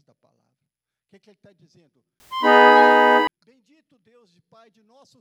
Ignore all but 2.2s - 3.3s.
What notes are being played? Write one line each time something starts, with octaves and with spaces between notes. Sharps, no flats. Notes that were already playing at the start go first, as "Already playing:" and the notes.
C6
B3 D#4 G#4 B5
G#5
B5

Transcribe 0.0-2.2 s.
da palavra. O que, que ele está dizendo?